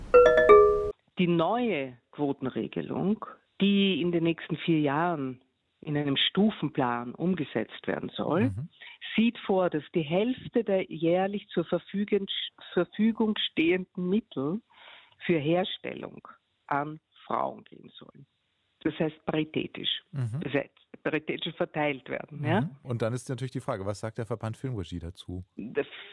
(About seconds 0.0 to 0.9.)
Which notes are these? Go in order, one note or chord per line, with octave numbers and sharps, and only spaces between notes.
B4
D#5
D#5
G#4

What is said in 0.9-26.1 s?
Die neue Quotenregelung die in den nächsten vier Jahren in einem Stufenplan umgesetzt werden soll, mhm. sieht vor, dass die Hälfte der jährlich zur Verfügung, stehenden Mittel für Herstellung an Frauen gehen sollen. Das heißt paritätisch mhm. besetzt, paritätisch verteilt werden. Mhm. Ja? Und dann ist natürlich die Frage, was sagt der Verband Filmregie dazu? Der